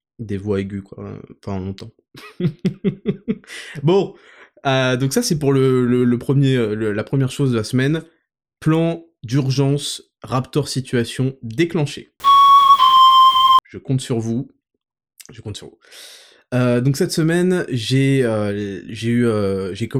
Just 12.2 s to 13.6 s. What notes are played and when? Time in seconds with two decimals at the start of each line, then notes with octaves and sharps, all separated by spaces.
12.25 C#6
12.78 C6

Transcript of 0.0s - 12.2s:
des voix aiguës, quoi, pendant longtemps. bon, euh, donc ça c'est pour le, le, premier, la première chose de la semaine. Plan d'urgence Raptor situation déclenché.